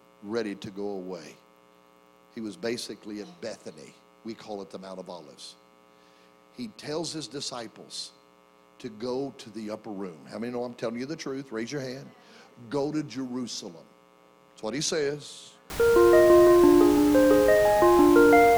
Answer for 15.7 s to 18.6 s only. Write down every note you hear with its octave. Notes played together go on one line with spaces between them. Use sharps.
A#4
F4
D#5
F4
F4
D4
G#4
D4
C5
G#4
D#5
G#5
F4
D4
A#4
F5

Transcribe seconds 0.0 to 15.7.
ready to go away, he was basically at Bethany. We call it the Mount of Olives. He tells his disciples to go to the upper room. How many know I'm telling you the truth? Raise your hand. Go to Jerusalem. That's what he says.